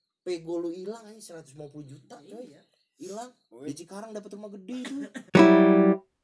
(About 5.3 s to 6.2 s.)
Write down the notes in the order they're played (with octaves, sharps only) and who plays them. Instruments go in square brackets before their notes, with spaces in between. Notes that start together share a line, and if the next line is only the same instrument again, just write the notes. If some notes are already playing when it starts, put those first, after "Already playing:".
[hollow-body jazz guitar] F#3 G3 E4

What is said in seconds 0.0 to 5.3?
pego lu hilang aja 150 juta coy. Iya. hilang. Di mungkin, Cikarang dapat rumah gede tuh